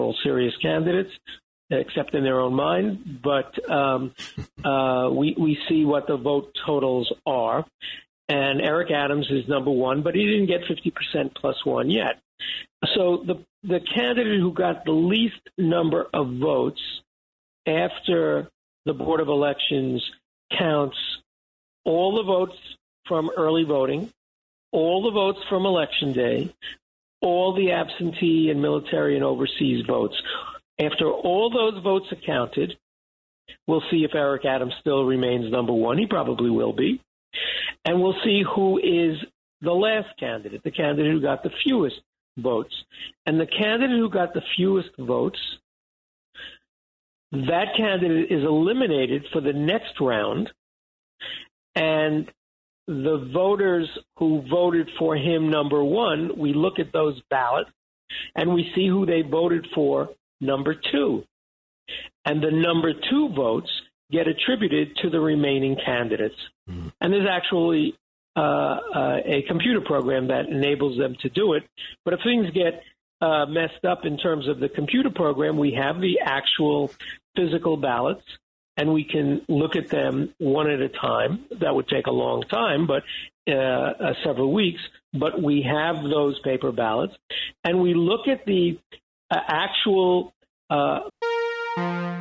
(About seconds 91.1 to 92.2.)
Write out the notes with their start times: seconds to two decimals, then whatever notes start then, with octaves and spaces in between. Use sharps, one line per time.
91.22 A#4
91.76 F3